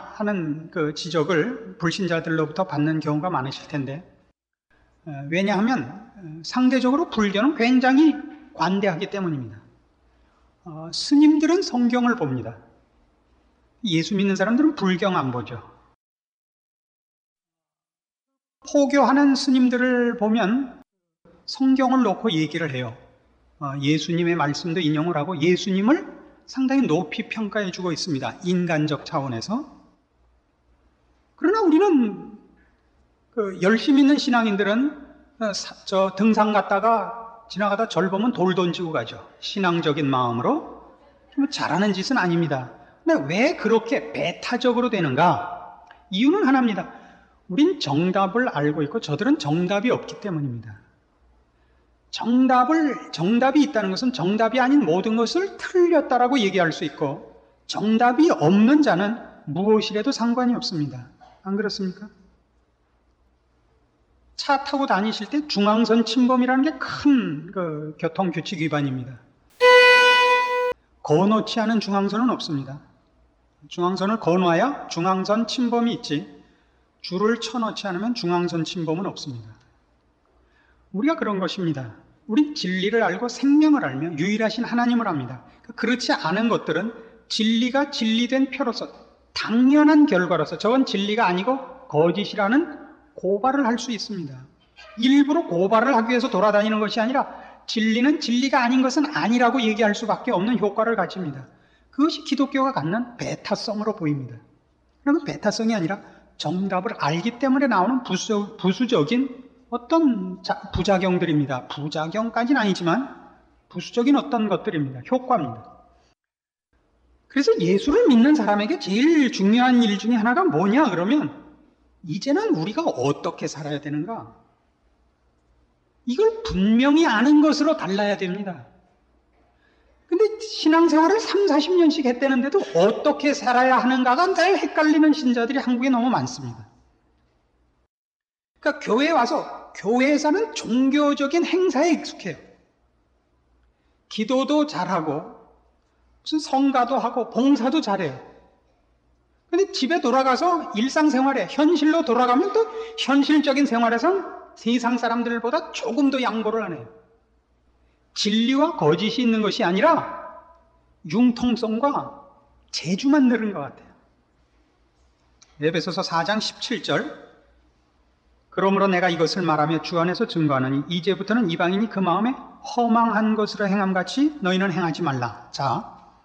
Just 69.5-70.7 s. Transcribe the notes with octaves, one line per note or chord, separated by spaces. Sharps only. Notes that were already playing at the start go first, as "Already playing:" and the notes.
B4